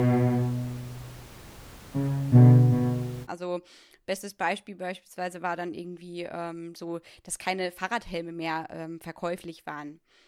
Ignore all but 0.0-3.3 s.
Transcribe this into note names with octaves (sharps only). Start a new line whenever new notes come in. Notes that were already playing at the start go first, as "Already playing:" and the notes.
Already playing: B2
C#3
B2 D3
B2